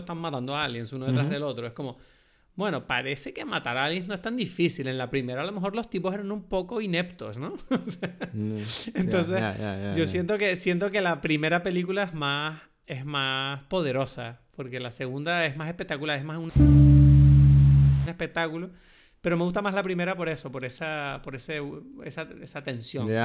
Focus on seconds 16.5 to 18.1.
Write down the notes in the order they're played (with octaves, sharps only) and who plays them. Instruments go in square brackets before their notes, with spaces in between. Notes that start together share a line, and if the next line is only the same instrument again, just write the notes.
[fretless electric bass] C#2 D4